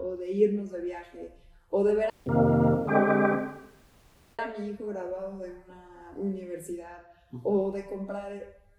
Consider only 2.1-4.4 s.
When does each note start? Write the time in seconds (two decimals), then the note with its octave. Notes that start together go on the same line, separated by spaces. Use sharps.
2.26 F2 C3 D#3 A#3
2.86 D3 G#3 C4 G4